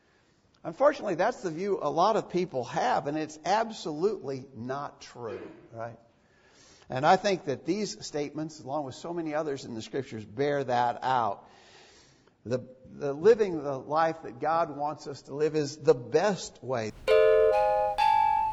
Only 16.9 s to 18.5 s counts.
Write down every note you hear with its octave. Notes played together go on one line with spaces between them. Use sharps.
A4 C5 D#5
G#5
G#5 A5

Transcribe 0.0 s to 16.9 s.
Unfortunately, that's the view a lot of people have, and it's absolutely not true, right? And I think that these statements, along with so many others in the scriptures, bear that out. The, the living the life that God wants us to live is the best way,